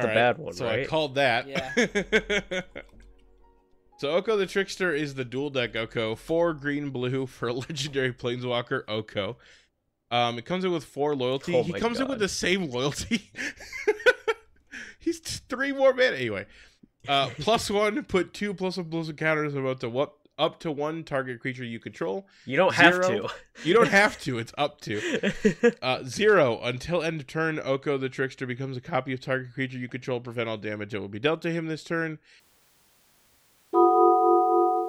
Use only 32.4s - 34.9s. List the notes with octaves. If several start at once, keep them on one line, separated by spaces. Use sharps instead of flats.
F4 G4 A4 F#5 B5 D#6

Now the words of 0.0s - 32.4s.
the All right, bad one, so right? I called that. Yeah. so Oko the Trickster is the dual deck Oko, four green blue for legendary planeswalker Oko. Um, it comes in with four loyalty. Oh he comes in with the same loyalty. He's three more mana anyway. Uh, plus one, put two plus one plus one counters about to what up to one target creature you control. you don't have Zero. You don't have to. It's up to. to. Uh, zero. Until end of turn, Oko the Trickster becomes a copy of target creature you control. Prevent all damage that will be dealt to him this turn.